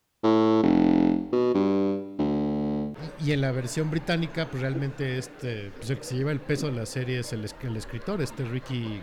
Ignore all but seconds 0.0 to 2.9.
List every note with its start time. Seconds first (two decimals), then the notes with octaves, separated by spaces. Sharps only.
0.23 A2
0.63 F1
1.32 B2
1.54 G2
2.19 D2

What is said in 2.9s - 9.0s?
Y, en la versión británica, pues realmente este, pues el que se lleva el peso de la serie es el, el escritor, este Ricky